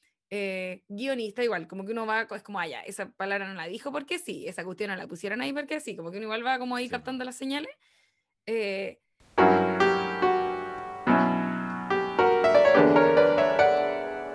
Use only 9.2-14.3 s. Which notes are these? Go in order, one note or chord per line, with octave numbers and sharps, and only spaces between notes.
G2 F#3 C#4 E4 F#4 A#4
G4
F#4
B2 F#3 C#4 E4
G4
F#4 A#4
E5
D5
C#5
E2 D3 A#3 D4 G4 B4
A#4 C#5
B4 D5
C#5 E5
D5 F#5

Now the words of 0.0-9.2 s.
eh, guionista igual, como que uno va, es como, ah, esa palabra no la dijo porque sí, esa cuestión no la pusieron ahí porque sí, como que uno igual va como ahí captando las señales. Eh,